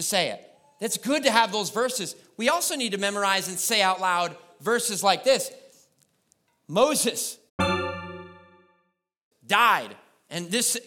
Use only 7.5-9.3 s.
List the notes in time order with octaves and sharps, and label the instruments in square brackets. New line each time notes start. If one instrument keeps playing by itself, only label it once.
[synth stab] F#2 F3 F#3 A5 D6 F6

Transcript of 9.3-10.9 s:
died and this,